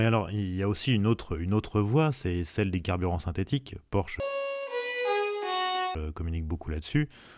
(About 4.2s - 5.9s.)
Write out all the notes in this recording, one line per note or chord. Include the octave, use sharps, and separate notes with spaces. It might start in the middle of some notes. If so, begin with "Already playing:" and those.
Already playing: C#5
B4
G#4
F#4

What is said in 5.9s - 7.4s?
euh, communique beaucoup là-dessus.